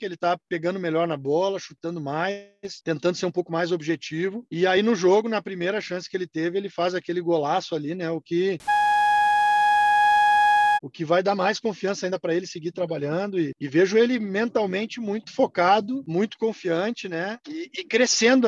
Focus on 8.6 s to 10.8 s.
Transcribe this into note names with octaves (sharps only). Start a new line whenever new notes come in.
G#5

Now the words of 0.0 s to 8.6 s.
que ele está pegando melhor na bola, chutando acertando mais, tentando ser um pouco mais objetivo. E aí no jogo, na primeira chance que ele teve, ele faz aquele golaço ali, né? O que,